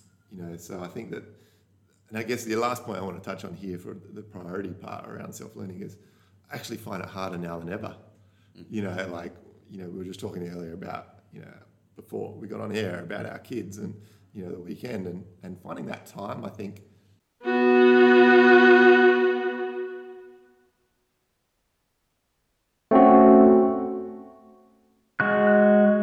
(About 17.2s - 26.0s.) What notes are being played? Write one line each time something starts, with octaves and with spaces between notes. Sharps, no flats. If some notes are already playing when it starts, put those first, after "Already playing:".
B3 F#4
A3 C4 C#4 F#4
G#3 F#4 F#6